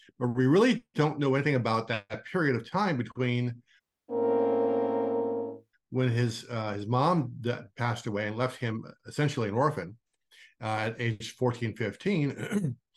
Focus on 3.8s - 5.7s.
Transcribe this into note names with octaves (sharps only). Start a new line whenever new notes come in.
A2 A#3 C4 C#4 A#4